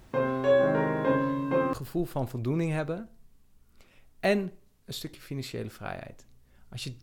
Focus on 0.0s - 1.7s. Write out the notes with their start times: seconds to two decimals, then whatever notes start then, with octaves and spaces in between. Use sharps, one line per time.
0.13 C3 C5
0.44 C#5
0.59 D#3 G#3 C4
0.75 A#4
1.05 C#3 C5
1.51 F3 C4 C5